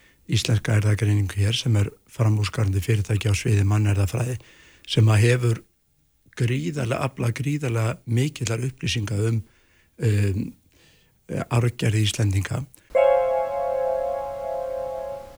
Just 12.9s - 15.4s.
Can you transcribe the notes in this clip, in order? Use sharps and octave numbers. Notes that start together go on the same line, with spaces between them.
C5 C#5 E5 F5 G#5